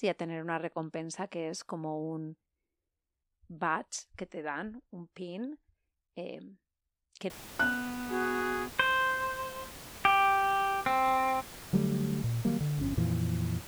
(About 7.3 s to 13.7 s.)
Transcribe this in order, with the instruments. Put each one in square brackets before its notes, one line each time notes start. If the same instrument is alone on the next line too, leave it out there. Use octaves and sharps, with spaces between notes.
[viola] B3 [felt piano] F#6
[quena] F#4 [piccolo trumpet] G#4
[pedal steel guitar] C5
G4
C4
[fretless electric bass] D3 F#3 G3 A3
A#2
D#3 F#3 G3 A#3
D3
G1 F2 C#4
F2 A#2 E3 F3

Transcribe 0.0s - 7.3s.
y a tener una recompensa que es como un badge que te dan, un pin, eh, que